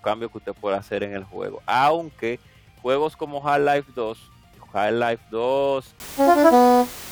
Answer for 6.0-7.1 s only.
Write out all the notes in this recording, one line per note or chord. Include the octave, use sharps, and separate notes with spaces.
C#4
F4
D4
E4
B3